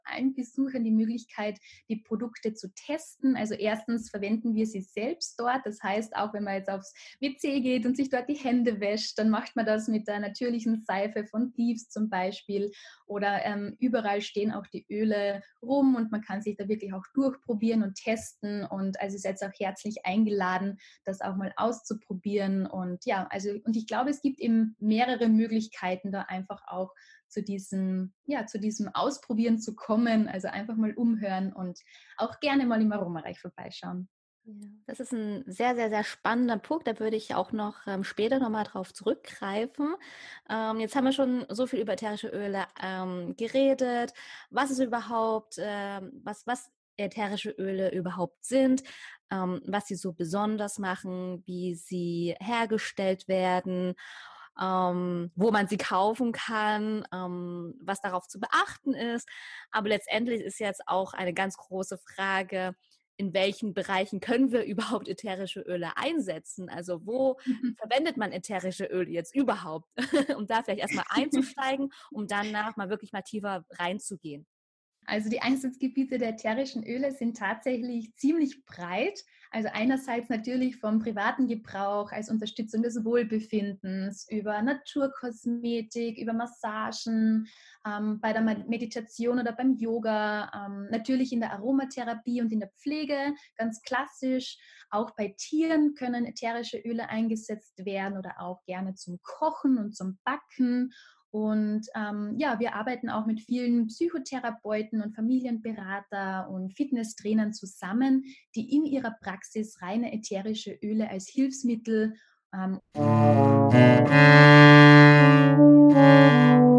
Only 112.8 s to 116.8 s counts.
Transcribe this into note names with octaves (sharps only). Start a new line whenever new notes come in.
A2 D3
C#3
B2 D3
D3 C#4
D4
C#4
D4
D3 C#4
B3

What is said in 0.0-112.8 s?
allen Besuchern die Möglichkeit, die Produkte zu testen. Also erstens verwenden wir sie selbst dort. Das heißt, auch wenn man jetzt aufs WC geht und sich dort die Hände wäscht, dann macht man das mit der natürlichen Seife von Thieves zum Beispiel. Oder ähm, überall stehen auch die Öle rum und man kann sich da wirklich auch durchprobieren und testen. Und also ist jetzt auch herzlich eingeladen eingeladen, das auch mal auszuprobieren. Und ja, also, und ich glaube, es gibt eben mehrere Möglichkeiten, da einfach auch zu diesem, ja, zu diesem Ausprobieren zu kommen. Also einfach mal umhören und auch gerne mal im Aromareich vorbeischauen. Das ist ein sehr, sehr, sehr spannender Punkt. Da würde ich auch noch ähm, später nochmal drauf zurückgreifen. Ähm, jetzt haben wir schon so viel über ätherische Öle ähm, geredet. Was ist überhaupt, ähm, was, was ätherische Öle überhaupt sind, ähm, was sie so besonders machen, wie sie hergestellt werden, ähm, wo man sie kaufen kann, ähm, was darauf zu beachten ist. Aber letztendlich ist jetzt auch eine ganz große Frage, in welchen Bereichen können wir überhaupt ätherische Öle einsetzen? Also wo mhm. verwendet man ätherische Öle jetzt überhaupt? um da vielleicht erstmal einzusteigen, um danach mal wirklich mal tiefer reinzugehen. Also die Einsatzgebiete der ätherischen Öle sind tatsächlich ziemlich breit. Also einerseits natürlich vom privaten Gebrauch als Unterstützung des Wohlbefindens, über Naturkosmetik, über Massagen, ähm, bei der Meditation oder beim Yoga, ähm, natürlich in der Aromatherapie und in der Pflege, ganz klassisch. Auch bei Tieren können ätherische Öle eingesetzt werden oder auch gerne zum Kochen und zum Backen und ähm, ja, wir arbeiten auch mit vielen Psychotherapeuten und Familienberater und Fitnesstrainern zusammen, die in ihrer Praxis reine ätherische Öle als Hilfsmittel ähm,